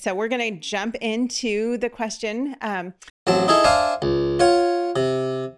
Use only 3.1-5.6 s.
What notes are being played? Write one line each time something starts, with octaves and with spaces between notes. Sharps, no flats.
A1 F#3 C4 A5
D#4 E4 G#4 A4 E5
D4 C5 E5 F5 G#5 A5
C#2
F4 C#5 F#5
C3